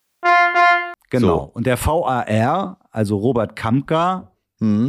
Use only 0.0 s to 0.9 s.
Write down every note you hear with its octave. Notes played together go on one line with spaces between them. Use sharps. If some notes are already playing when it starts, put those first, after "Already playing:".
F4
F4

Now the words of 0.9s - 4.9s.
Genau. So. Und der VAR, also Robert Kamka, mhm.